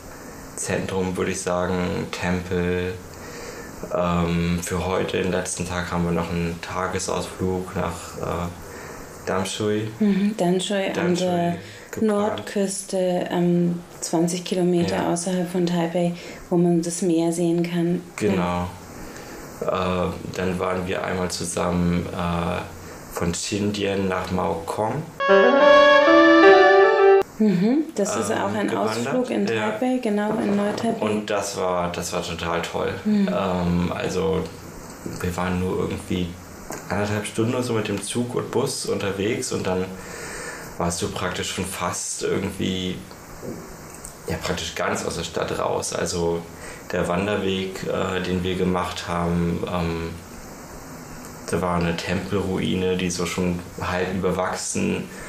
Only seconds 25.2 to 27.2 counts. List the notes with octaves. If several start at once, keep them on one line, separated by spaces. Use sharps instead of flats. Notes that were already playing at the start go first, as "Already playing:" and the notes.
Already playing: C#5
G3
B3
C#4
D4 C#5
E4 D5
G4
F#4
G4
A4
G4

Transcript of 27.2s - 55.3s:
Mhm, das ist ähm, auch ein gewandert. Ausflug in Taipei, ja. genau, in Neu-Taipei. Und das war, das war total toll. Mhm. Ähm, also wir waren nur irgendwie anderthalb Stunden so mit dem Zug und Bus unterwegs und dann warst du praktisch schon fast irgendwie, ja praktisch ganz aus der Stadt raus. Also der Wanderweg, äh, den wir gemacht haben, ähm, da war eine Tempelruine, die so schon halb überwachsen